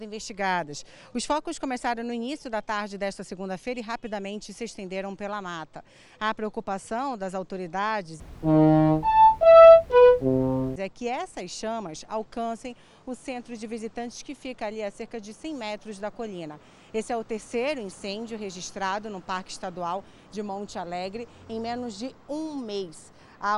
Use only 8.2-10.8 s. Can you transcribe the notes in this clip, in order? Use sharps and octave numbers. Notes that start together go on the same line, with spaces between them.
D#3
A5
E5
B4
C3